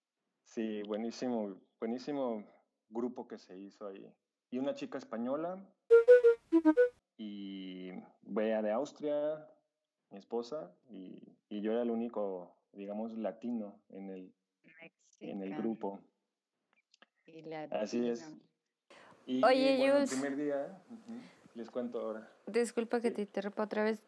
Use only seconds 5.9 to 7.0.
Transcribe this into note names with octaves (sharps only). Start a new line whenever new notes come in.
A#4
B4
A#4
E4
D#4
B4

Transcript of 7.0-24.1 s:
y Bea de Austria, mi esposa, y, y, yo era el único, digamos, latino en el, en el grupo. Y Así es. Y, Oye, bueno, el Jules. primer día, les cuento ahora. Disculpa que te interrumpa otra vez.